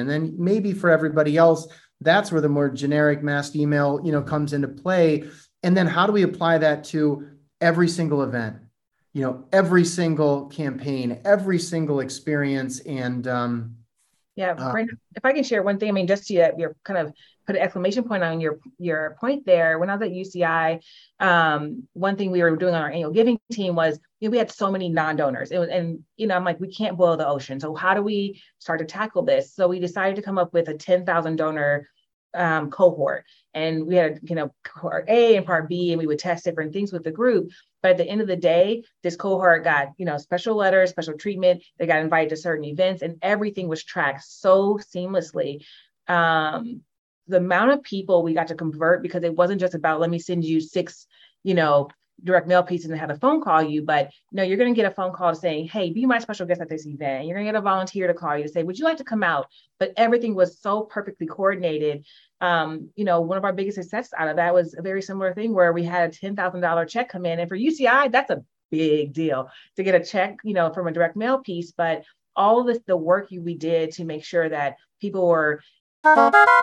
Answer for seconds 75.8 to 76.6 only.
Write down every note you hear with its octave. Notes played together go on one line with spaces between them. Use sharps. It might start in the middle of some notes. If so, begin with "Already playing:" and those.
D#4
A#3 C#4
G#4 F5
B4 F5 C6